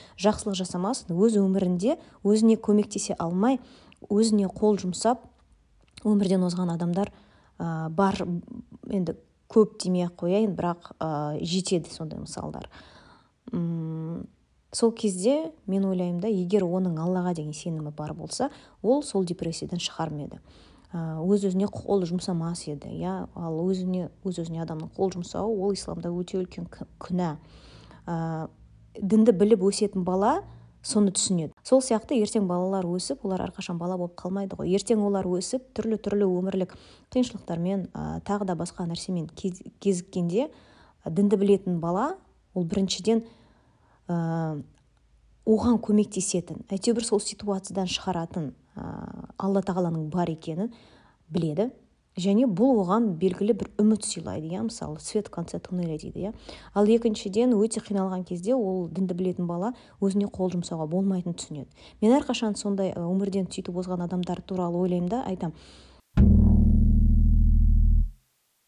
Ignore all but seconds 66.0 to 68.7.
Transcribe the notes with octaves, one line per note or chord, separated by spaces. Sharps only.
D#1 A3